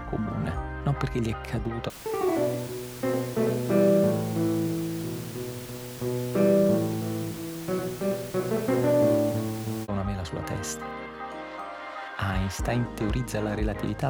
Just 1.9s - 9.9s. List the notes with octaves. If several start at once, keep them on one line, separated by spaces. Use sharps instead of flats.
A4
G4
F#4
E4
B2 D4
B2
B2 C4
B2 A3
E3 G3
A2
E3
A2
B2
B2
B2
B2
E3 G3
A2
E3
E3
B2 F#3
B2 G3
B2 F#3
A3
B2 C4
D4
A2
A2
A2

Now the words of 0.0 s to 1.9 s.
comune, non perché gli è caduta